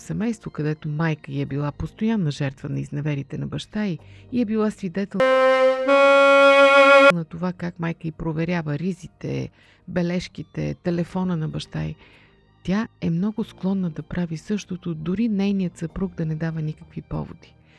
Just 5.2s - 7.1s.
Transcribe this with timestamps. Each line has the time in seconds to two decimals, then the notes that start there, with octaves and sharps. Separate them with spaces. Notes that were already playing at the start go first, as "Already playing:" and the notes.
Already playing: C4
5.87 C#4